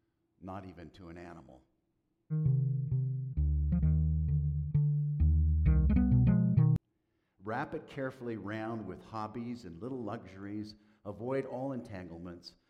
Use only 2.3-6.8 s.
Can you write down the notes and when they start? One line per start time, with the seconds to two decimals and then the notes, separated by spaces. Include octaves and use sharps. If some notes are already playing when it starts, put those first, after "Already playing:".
Already playing: D#3
2.45 C3
2.91 C3
3.37 D2
3.72 F3
3.82 D#2 D#3
4.28 D3
4.74 D3
5.20 D#2
5.66 C2 D#3
5.90 G#3
5.96 G3 B3
6.11 B2
6.27 F3 G#3
6.57 B2 D#3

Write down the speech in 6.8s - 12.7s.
Wrap it carefully round with hobbies and little luxuries. Avoid all entanglements.